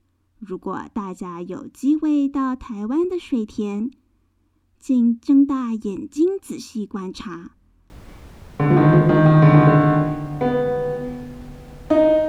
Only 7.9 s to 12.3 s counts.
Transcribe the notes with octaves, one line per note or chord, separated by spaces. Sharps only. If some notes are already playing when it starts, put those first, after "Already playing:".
D3
F3
D#3
F3
D#3
D#3
D3
D#3
D3
B3
D#4